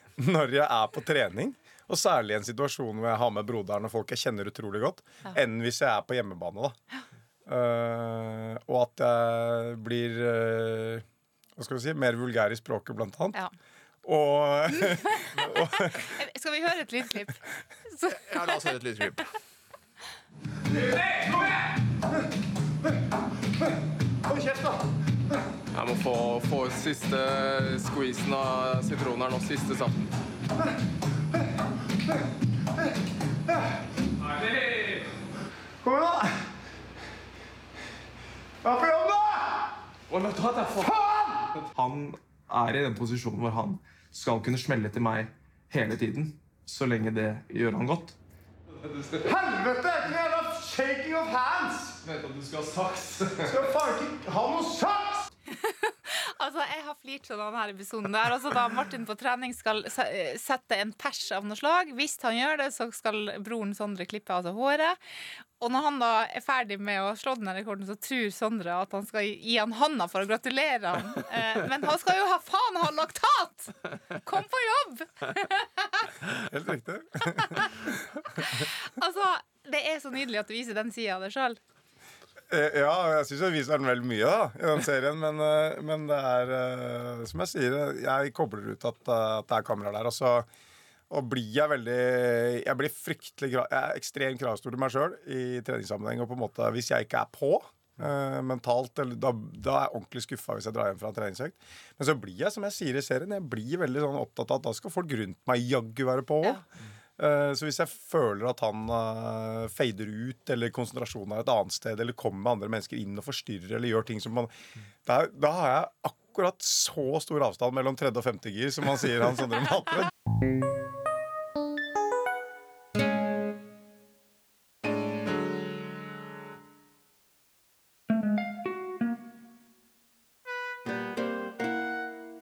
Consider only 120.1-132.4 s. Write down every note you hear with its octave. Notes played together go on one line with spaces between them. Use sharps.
A1
C3
C#5
D#5
D4
A6
G#4
B4
F#5
G#3 C#4
A2 G#3 D4 D#7
D3 F#3 G#3
A3
G#3
F5
F#4
A#3
B4
A#2 G3 B3
G3 A#3 C4 C5
A#3 E4 F#5